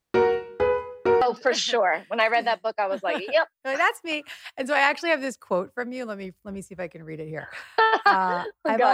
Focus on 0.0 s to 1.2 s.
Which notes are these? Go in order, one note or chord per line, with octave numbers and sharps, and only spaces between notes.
F#4 A#4
G#4 B4
F#4 A#4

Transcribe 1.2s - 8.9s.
oh, for sure. When I read that book, I was like, yep. That's me. And so I actually have this quote from you. Let me let me see if I can read it here. Uh, Oh, I've God.